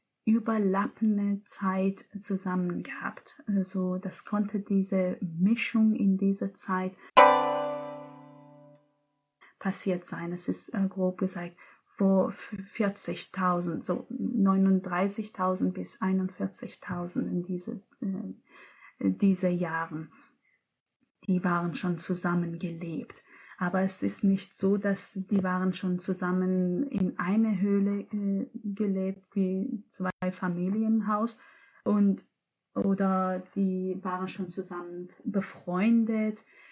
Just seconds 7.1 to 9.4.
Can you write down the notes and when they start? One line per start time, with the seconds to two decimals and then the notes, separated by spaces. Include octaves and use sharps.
7.17 D3 C4 B4 D5